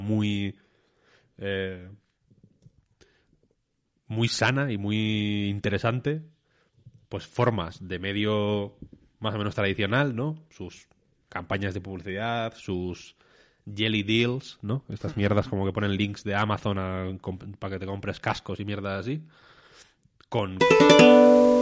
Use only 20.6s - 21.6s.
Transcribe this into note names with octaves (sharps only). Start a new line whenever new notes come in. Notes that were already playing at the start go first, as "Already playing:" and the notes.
B4
A4
D4
D5
B3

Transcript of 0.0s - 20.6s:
muy... eh, muy sana y muy interesante, pues formas de medio más o menos tradicional, ¿no? Sus campañas de publicidad, sus jelly deals, ¿no? Estas mierdas como que ponen links de Amazon a para que te compres cascos y mierdas así, con